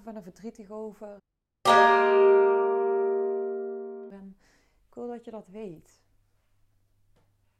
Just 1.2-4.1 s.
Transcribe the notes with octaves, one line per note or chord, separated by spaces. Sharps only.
G#3 A#3 G4